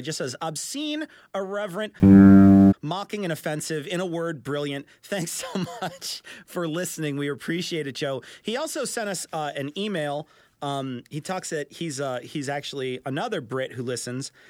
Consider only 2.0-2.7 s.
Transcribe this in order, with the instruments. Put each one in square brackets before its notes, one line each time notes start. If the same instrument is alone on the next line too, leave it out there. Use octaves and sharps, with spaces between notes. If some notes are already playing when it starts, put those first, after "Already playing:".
[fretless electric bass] G2